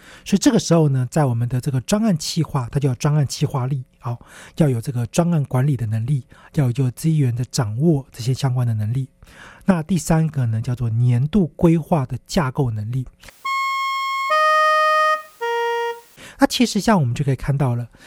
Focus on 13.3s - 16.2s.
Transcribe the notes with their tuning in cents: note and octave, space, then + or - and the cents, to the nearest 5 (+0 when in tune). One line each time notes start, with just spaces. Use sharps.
C#6 -40
D#5 -5
A#4 +10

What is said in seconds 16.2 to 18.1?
那其实像我们就可以看到了，